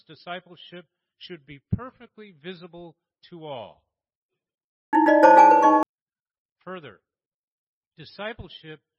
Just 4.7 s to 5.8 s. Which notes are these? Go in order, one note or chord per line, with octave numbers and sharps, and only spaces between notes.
D#4 E4
D#4 F4 D5 D#5
E4 C5 C#5 A5 B5 D6
F4 G#4 G#5 A5 D6
B4
D#4 D#5 C#6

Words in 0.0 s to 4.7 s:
discipleship should be perfectly visible to all.